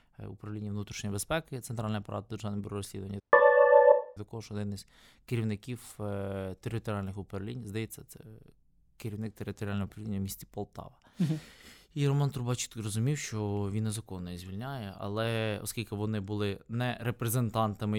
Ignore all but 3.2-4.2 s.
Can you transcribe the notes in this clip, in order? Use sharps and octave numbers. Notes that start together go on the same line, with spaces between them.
B4 C#5 D5 A5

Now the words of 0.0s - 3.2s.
е, управління внутрішньої безпеки, центральний апарат Державного бюро розслідування.